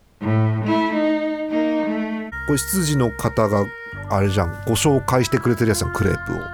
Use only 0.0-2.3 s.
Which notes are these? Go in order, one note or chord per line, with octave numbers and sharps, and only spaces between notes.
A2
A3 E4
D#4
A#3 D#4
A3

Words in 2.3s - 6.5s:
これ執事の方があれじゃんご紹介してくれてるやつじゃんクレープを